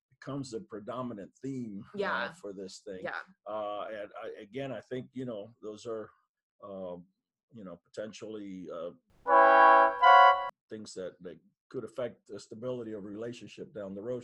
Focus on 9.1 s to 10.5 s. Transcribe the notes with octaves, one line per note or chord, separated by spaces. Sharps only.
C#4 E4 B4 C#5 G5
C5 C#5 F5 F#5 B5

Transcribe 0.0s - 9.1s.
becomes a predominant theme uh, yeah. uh, for this thing. Yeah. Uh, and I, again, I think you know those are uh, you know potentially uh,